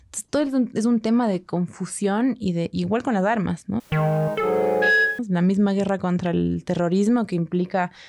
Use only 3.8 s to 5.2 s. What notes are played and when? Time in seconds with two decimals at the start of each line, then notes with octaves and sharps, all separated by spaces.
3.92 D#3 G#3 D#4
4.37 G#2 F#3 G#4 A4
4.82 G#6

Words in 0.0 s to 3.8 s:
todo es un, es un tema de confusión y de, igual con las armas, ¿no?